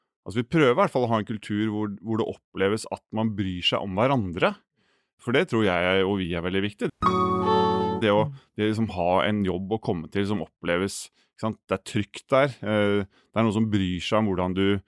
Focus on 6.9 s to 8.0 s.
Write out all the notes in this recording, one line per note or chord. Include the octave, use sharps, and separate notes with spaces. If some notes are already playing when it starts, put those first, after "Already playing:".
F#2 A2 F#3 C#6 D#6
A4